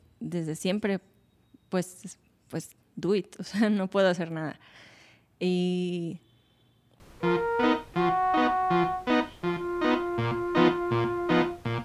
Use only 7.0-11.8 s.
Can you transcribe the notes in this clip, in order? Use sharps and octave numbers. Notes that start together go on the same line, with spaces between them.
F3 A#4
B3 D#4
F3 F#4
B3 D#4
F3
B3 D#4
F3 F4
B3 D#4
A#2
F3 B3 D#4
A#2
F3 B3 D#4
A#2